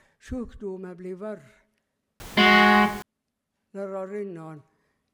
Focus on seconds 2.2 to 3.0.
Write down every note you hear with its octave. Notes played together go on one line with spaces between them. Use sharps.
G#3 F#4